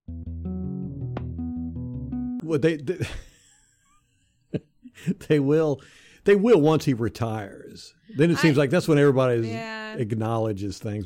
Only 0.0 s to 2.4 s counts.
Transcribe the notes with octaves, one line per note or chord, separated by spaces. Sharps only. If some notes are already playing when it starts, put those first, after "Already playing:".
E2
E2
F#3
C#3
E1
B2
E2
B3
E2
B2
C#2
B3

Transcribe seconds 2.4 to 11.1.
Well, they they, they will they will once he retires. Then it seems I- like that's when everybody Yeah. acknowledges things.